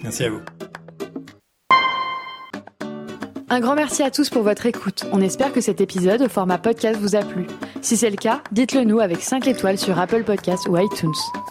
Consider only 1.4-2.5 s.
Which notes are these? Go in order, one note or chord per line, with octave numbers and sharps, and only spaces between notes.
C6